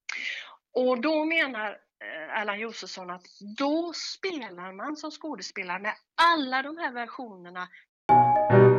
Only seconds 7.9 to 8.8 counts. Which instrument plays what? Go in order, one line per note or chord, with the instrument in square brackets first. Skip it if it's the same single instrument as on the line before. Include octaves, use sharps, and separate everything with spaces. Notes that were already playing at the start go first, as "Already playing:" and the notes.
[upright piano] B1 [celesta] G#5
[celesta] D#5
[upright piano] B2 G3 B3 D#4